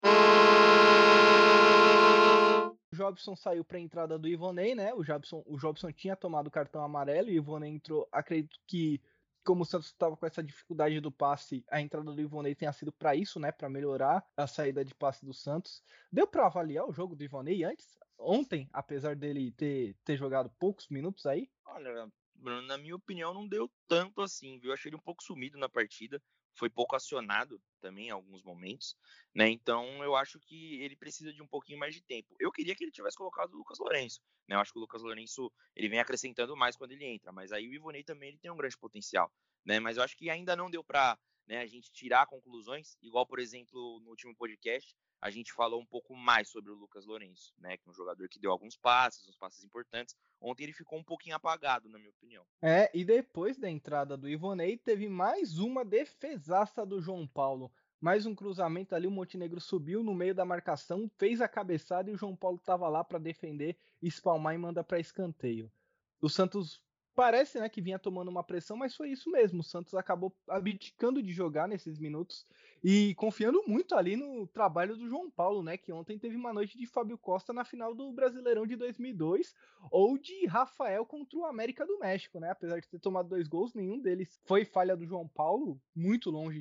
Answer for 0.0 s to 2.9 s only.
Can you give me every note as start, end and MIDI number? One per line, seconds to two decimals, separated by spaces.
0.05 2.65 56
0.05 2.65 57
0.05 2.65 65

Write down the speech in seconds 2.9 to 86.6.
Jobson saiu para a entrada do Ivonei, né? O Jobson, o Jobson tinha tomado o cartão amarelo e o Ivonei entrou, acredito que como o Santos estava com essa dificuldade do passe, a entrada do Ivonei tenha sido para isso, né, para melhorar a saída de passe do Santos. Deu para avaliar o jogo do Ivonei antes? Ontem, apesar dele ter, ter jogado poucos minutos aí? Olha, Bruno, na minha opinião, não deu tanto assim, viu? Achei ele um pouco sumido na partida, foi pouco acionado também em alguns momentos, né? Então eu acho que ele precisa de um pouquinho mais de tempo. Eu queria que ele tivesse colocado o Lucas Lourenço, né? Eu acho que o Lucas Lourenço ele vem acrescentando mais quando ele entra, mas aí o Ivonei também ele tem um grande potencial, né? Mas eu acho que ainda não deu para né, a gente tirar conclusões, igual por exemplo no último podcast a gente falou um pouco mais sobre o Lucas Lourenço, né? Que é um jogador que deu alguns passes, uns passes importantes. Ontem ele ficou um pouquinho apagado, na minha opinião. É, e depois da entrada do Ivonei, teve mais uma defesaça do João Paulo. Mais um cruzamento ali, o Montenegro subiu no meio da marcação, fez a cabeçada e o João Paulo estava lá para defender, espalmar e manda para escanteio. O Santos parece né, que vinha tomando uma pressão, mas foi isso mesmo. O Santos acabou abdicando de jogar nesses minutos e confiando muito ali no trabalho do João Paulo, né? Que ontem teve uma noite de Fábio Costa na final do Brasileirão de 2002 ou de Rafael contra o América do México, né? Apesar de ter tomado dois gols, nenhum deles foi falha do João Paulo, muito longe